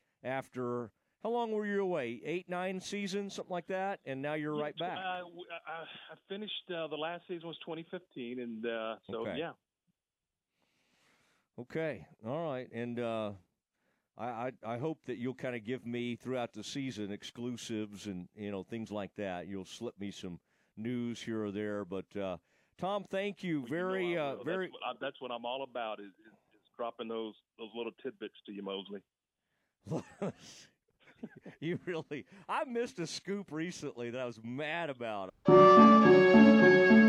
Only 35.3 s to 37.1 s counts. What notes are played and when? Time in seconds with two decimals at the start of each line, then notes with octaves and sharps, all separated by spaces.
35.48 F#3 D5
35.77 A3 C#4
36.05 F#3 C#5
36.34 A3 C#4
36.62 F#3 C#5
36.90 A3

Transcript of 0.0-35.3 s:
after how long were you away? Eight, nine seasons, something like that, and now you're right back. Uh, w- I, I finished uh, the last season was 2015, and uh, so Okay. yeah. Okay, all right, and uh, I, I I hope that you'll kind of give me throughout the season exclusives and you know things like that. You'll slip me some news here or there, but uh, Tom, thank you very You know uh, will. very. That's what, I, that's what I'm all about is, is dropping those those little tidbits to you, Mosley. you really I missed a scoop recently that I was mad about.